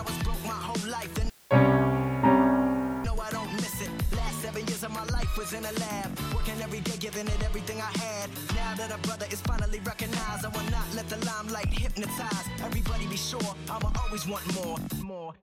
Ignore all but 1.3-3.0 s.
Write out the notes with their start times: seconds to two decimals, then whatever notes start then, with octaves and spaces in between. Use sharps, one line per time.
1.51 C2 C3 G3 C#4 C#5
2.23 C2 C3 G3 C#4 A#5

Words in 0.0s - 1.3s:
was broke my whole life, and